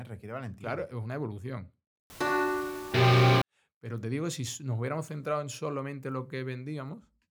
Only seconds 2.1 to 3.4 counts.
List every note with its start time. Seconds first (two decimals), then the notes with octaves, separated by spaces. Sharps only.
2.20 D4 F#4
2.94 F#2 B2 F3 G4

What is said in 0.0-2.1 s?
Requiere valentía. Claro, es una evolución.